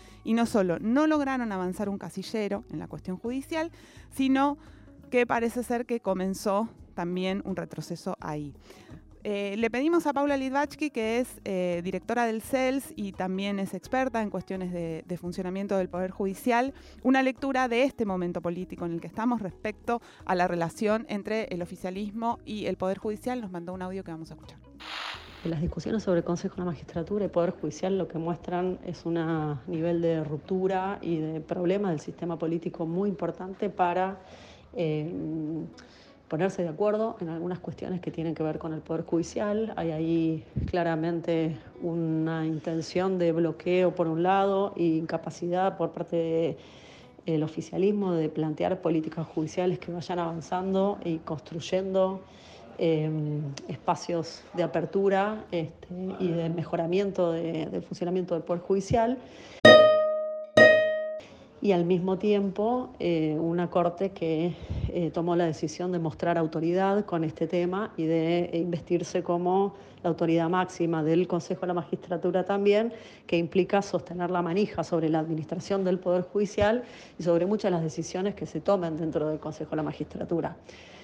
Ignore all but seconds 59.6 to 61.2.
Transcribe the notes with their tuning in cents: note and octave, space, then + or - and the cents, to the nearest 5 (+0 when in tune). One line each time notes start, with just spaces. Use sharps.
D#5 -5
D#5 +10